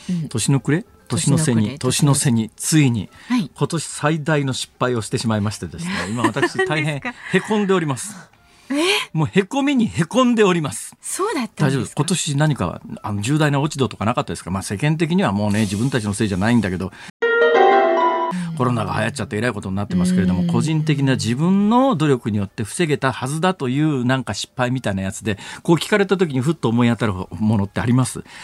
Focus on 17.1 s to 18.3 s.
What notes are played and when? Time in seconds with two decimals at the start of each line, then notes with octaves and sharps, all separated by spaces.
17.22 A#4
17.41 D#5
17.54 F#4 G4 C5
17.71 F4 E5
17.97 F4 B5